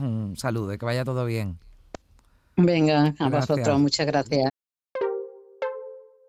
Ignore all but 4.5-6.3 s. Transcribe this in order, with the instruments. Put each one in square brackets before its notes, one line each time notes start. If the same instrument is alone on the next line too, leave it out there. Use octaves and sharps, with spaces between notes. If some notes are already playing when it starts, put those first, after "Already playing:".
[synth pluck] C5
G4 A#4
A4 C5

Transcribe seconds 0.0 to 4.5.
Un saludo y que vaya todo bien. Venga, a vosotros, muchas gracias.